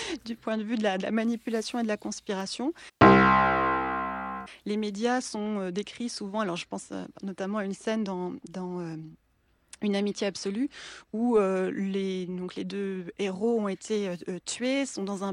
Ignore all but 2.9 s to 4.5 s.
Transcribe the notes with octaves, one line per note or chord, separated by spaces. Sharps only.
C2